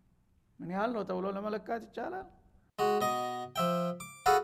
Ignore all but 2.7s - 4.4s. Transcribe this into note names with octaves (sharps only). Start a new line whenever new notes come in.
G#3 F#4
B2 D#5 D#6
F3 E5 G5
D6
F#4 G#4 A4 B4 F5 F#5